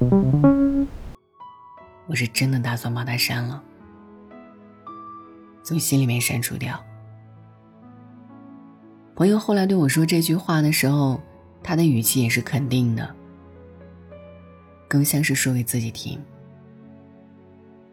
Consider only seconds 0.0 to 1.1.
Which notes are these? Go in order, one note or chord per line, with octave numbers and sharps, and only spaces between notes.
B2
G3
C3
D3
C#4